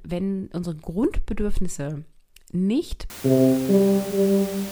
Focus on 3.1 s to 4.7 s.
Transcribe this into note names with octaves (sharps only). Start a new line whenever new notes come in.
C3
G3
G3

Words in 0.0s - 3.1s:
wenn unsere Grundbedürfnisse nicht